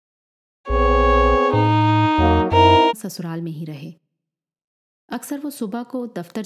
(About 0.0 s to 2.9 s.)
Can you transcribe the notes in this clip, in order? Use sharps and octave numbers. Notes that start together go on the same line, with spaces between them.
A#1 B3 C4 G#4 C#5
A2 D#4
E2 F#3 A#3
F#2 C4 D#4 E4 A#4